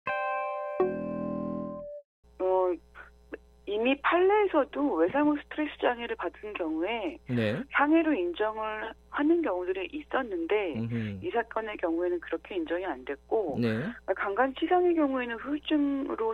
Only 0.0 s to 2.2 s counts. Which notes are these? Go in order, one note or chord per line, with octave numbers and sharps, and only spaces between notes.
C5 D5 G5
E1 F#4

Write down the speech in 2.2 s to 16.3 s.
어, 이미 판례에서도 외상후 스트레스 장애를 받은 경우에 네. 상해로 인정을 하는 경우들이 있었는데 음흠. 이 사건의 경우에는 그렇게 인정이 안 됐고 네. 강간 치상의 경우에는 후유증으로